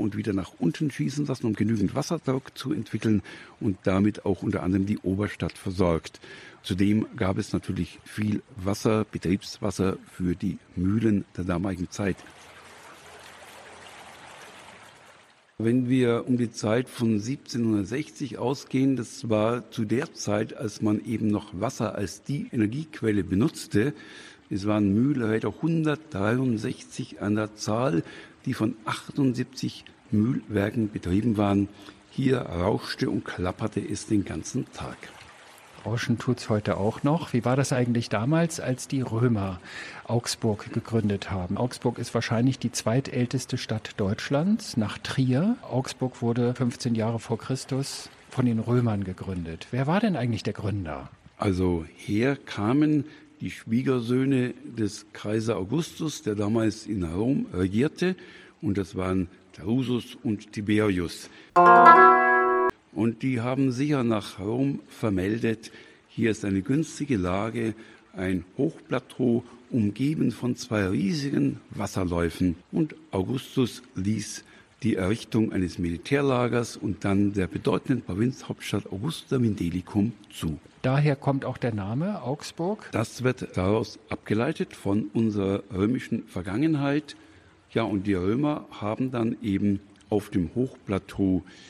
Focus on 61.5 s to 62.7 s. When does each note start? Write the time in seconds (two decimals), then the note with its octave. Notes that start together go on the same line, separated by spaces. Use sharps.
61.56 F3
61.66 A#3
61.76 B3
61.85 E4
61.95 F#4